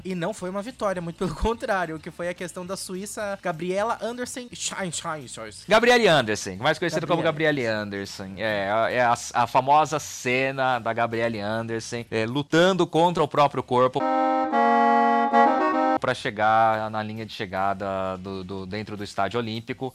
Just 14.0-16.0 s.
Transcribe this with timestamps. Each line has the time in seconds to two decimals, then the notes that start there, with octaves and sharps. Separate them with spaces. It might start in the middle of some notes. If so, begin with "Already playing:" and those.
Already playing: C4 D#4
14.51 A#3 C#4
15.32 A#3 C#4
15.45 C4 D#4
15.59 D#4 F#4
15.72 C4 D#4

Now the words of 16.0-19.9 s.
para chegar na linha de chegada do, do, dentro do estádio olímpico.